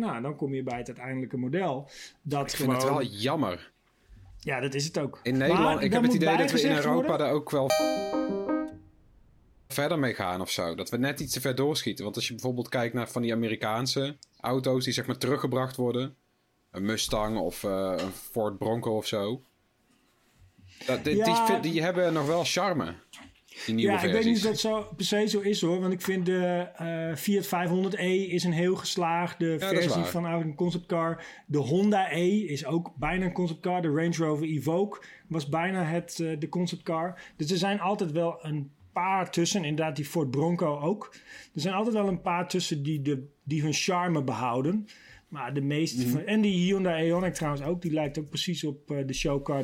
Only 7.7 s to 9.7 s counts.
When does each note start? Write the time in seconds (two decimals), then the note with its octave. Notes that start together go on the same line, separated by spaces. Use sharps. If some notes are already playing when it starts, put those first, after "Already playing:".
Already playing: D#5 G5
7.79 C4 D#4
7.96 G3
8.13 C4 D#4
8.29 G3
8.46 C4 D#4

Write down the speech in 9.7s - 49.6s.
verder mee gaan of zo. Dat we net iets te ver doorschieten. Want als je bijvoorbeeld kijkt naar van die Amerikaanse auto's die zeg maar teruggebracht worden. Een Mustang of eh, een Ford Bronco of zo. Dat, die, die, die hebben nog wel charme. Die nieuwe ja, ik weet niet of dat zo per se zo is hoor. Want ik vind de eh, Fiat 500e is een heel geslaagde versie van eigenlijk een conceptcar. De Honda E is ook bijna een conceptcar. De Range Rover Evoque was bijna het, eh, de conceptcar. Dus er zijn altijd wel een paar tussen. Inderdaad, die Ford Bronco ook. Er zijn altijd wel een paar tussen die, de, die hun charme behouden. Maar de meeste Mhm. van... En die Hyundai Ioniq trouwens ook. Die lijkt ook precies op eh, de showcar.